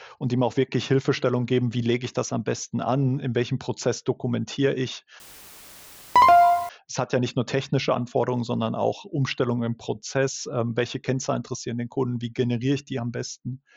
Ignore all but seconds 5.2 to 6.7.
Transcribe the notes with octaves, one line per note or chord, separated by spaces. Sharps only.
B5
C6
F5